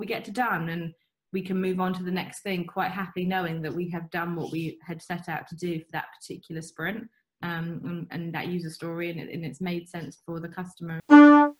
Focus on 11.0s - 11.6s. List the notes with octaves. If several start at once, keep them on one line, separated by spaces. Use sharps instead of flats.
D4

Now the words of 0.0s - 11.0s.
get to done. And we can move on to the next thing quite happily knowing that we have done what we had set out to do for that particular sprint um, and, and, that user story and, it, and, it's made sense for the customer